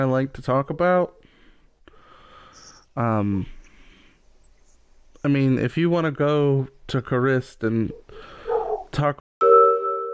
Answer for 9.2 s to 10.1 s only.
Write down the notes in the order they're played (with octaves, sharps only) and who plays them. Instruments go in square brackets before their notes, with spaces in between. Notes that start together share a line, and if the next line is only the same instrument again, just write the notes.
[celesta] G4 A#4 C#5 E6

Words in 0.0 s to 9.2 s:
I like to talk about. Um I mean, if you want to go to Karist and talk